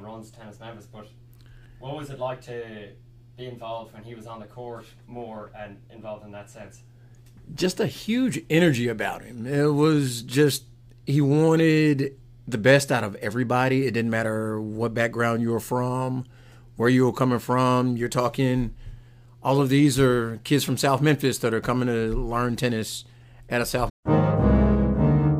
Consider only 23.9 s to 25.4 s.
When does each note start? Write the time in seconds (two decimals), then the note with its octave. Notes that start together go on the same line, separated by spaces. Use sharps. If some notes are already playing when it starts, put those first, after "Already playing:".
24.05 D#2 G#2 D#3 F3
24.38 C2 E3 G#3
24.95 D#2 D3 D#3